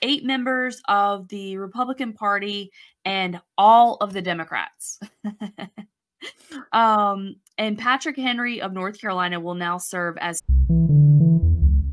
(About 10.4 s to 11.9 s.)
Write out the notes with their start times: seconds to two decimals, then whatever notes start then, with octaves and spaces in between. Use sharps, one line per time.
10.49 C2
10.69 E3
10.89 D3
11.20 E3
11.42 E2
11.62 C#2